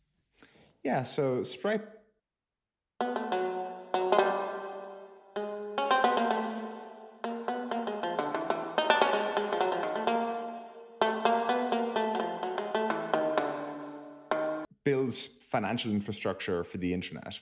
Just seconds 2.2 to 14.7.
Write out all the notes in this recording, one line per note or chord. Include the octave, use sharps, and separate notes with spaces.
B3
A3
F#3
F#3
G#3
G3
G#3
C#4
C4
B3
A#3
A3
A#3
B3
A#3
G#3
F3
D3
E3
E3
D#4
D4
C#4
G#3
G#3
F3
F#3
F3
D#3
A3
A#3
A3
A#3
B3
A#3
A3
F#3
F3
F#3
G#3
A3
E3
D#3
D3
D#3